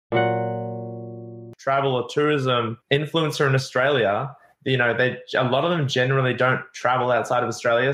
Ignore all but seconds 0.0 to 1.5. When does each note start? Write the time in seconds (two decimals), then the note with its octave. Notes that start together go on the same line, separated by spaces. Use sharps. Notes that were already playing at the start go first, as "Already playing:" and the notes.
0.12 A#2 F#3 F#5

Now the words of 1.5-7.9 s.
travel or tourism influencer in Australia, you know, they a lot of them generally don't travel outside of Australia.